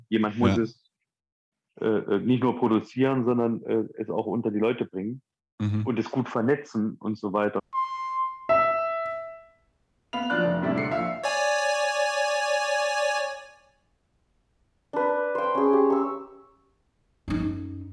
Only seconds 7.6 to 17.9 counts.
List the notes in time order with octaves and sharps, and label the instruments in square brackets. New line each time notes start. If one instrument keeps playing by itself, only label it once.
[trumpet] C6
[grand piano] E5
[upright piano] B3 F5 B5 F7
F3 F#3 D4 D5 F#6
F1
A2 C3 G3 D4 E4
D3 C7 C#7
A#1 E5 F5
[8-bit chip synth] C#5 D5 G#5
[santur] D4 B4
C5 G5
C#4 G#4
G4
C#6 E6
[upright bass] F#2 D#4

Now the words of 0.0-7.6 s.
Jemand muss ja. es äh, äh, nicht nur produzieren, sondern äh, es auch unter die Leute bringen mhm. und es gut vernetzen und so weiter.